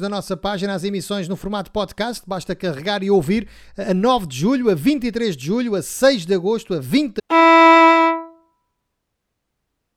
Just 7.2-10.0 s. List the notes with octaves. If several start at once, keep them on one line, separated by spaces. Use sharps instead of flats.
E4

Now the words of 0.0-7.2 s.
na nossa página as emissões no formato podcast, basta carregar e ouvir a 9 de julho, a 23 de julho, a 6 de agosto, a 20 de